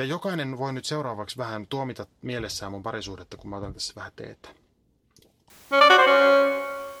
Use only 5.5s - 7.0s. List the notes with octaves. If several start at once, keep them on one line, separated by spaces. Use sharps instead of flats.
C#4
D5
F#4
C5
C#4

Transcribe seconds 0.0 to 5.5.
jokainen voi nyt seuraavaksi vähän tuomita mielessään mun parisuhdetta, kun mä otan tässä vähän teetä.